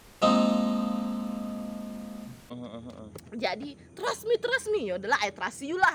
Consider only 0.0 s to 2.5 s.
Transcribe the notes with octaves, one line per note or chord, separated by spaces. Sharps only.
F3 G#3 A#3 C4 D#4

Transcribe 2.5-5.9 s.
Heeh, heeh, heeh. Jadi trust me, trust me. Yaudahlah, I trust you lah.